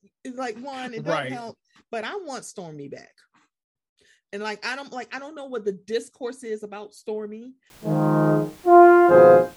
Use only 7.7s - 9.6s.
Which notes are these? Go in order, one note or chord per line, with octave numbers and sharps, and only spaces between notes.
D#3 F3 G#3
F4
G#1 B2 F3 F4 G#4 C5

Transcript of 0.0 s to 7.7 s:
like one, it doesn't right. help, but I want Stormi back. And like I don't like I don't know what the discourse is about Stormi,